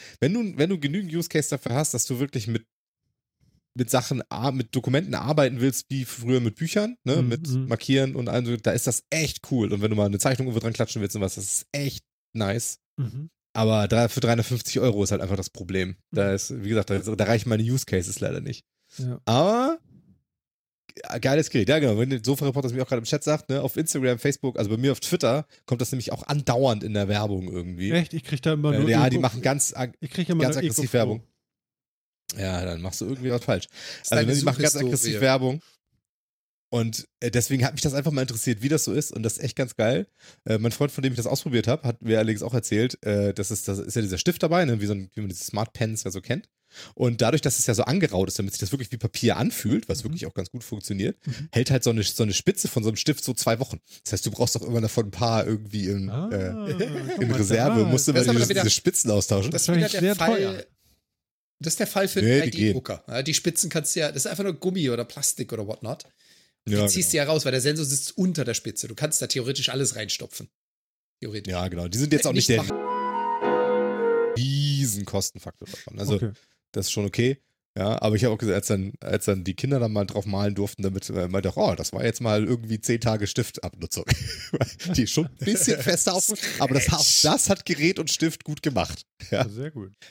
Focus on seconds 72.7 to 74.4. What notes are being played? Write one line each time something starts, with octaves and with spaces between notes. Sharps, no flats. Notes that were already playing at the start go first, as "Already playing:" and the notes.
Already playing: G#3 B3 F4 G#4 B4
B5
A#5
G#3 B3 F4 G#4 B4 A#5
A#4